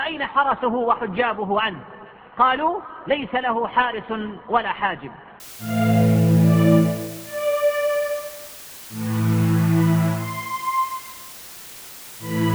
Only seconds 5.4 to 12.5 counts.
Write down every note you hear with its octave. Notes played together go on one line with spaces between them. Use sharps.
A2 E3 F5
D5
D5
A2 E3
B5
C6
A2 E3 B5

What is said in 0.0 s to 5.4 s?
أين حرسه وحجابه عنه؟ قالوا ليس له حارس ولا حاجب.